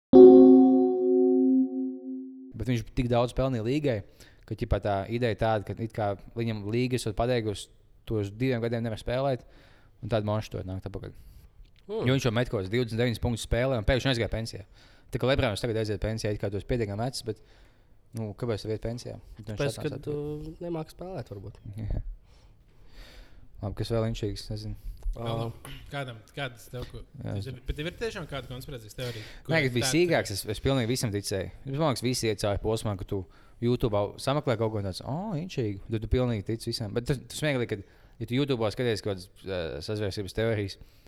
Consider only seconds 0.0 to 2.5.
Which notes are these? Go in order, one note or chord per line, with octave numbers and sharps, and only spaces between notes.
C4 F#4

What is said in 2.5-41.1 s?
Bet viņš tik daudz pelnīja līgai, ka ķipā, tā ideja tāda, ka it kā viņam līgas ir padeigusi to uz diviem gadiem nevar spēlēt. Un tad monēta to nāk atpakaļ. Hmm. Jo viņš jau met kaut kādas 29 punktus spēlē un pēkšņi aizgāja pensijā. Tā kā Lebrons tagad aiziet pensijā, it kā tas pietiekami vecs, bet nu, kāpēc viņš iet pensijā? Viņš Pēc šatās tam, kad tu nemāki spēlēt, varbūt. Jā. Labi, kas vēl inčīgs, nezinu. Uh, kādam, kādas tev, ko, es- bet tev ir tiešām kāda konspirācijas teorija? Nē, kas bija sīkāks, es, es pilnīgi visam ticēju. Es domāju, ka visi iet cauri posmam, ka tu YouTube sameklē kaut ko tādu, oh, inčīgi. Tad tu pilnīgi tici visam. Bet tas, tas smieklīgi, ka, ja tu YouTube skaties kaut kādas uh, sazvērstības teorijas,